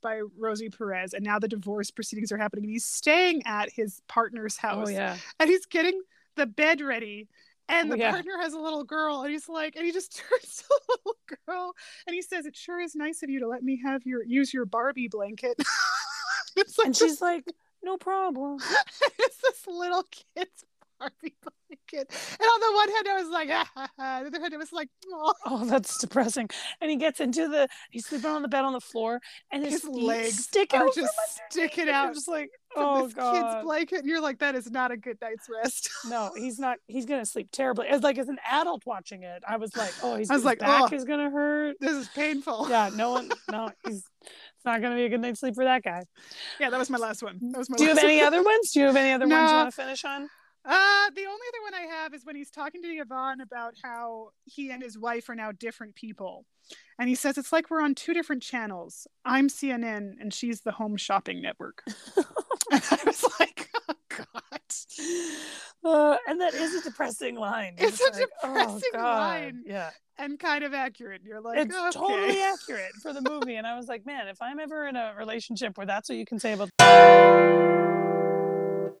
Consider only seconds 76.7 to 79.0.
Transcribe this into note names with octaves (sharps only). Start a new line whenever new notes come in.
E3 G3 F4 B4